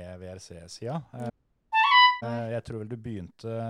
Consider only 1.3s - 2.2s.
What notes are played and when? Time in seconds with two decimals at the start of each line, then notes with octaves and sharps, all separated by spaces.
1.73 A5
1.84 C#6
1.91 B5